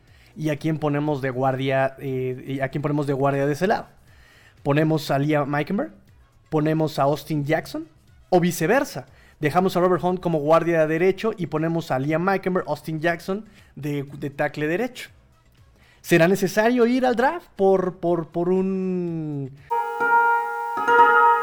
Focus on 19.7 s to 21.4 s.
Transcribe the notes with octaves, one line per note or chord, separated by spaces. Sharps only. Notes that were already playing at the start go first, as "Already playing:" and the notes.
Already playing: G#4 A#4
A#4
G#4
A#4
G#4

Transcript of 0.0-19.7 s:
¿Y a quién ponemos de guardia? Eh, ¿A quién ponemos de guardia de ese lado? Ponemos a Liam Meikenberg ponemos a Austin Jackson o viceversa. Dejamos a Robert Hunt como guardia derecho y ponemos a Liam Meikenberg, Austin Jackson de, tackle derecho. ¿Será necesario ir al draft por, por, un,